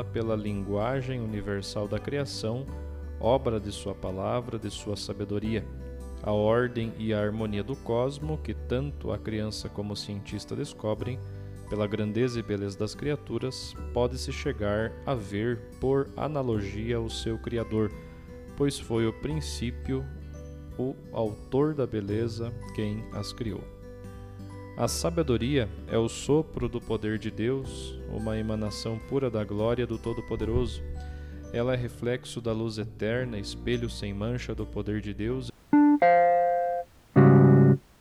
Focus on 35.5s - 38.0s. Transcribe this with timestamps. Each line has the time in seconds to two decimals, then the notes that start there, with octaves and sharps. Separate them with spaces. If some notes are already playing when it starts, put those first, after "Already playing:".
35.73 D4
36.02 C5 F5
37.16 G#2 C#3 G3 F#4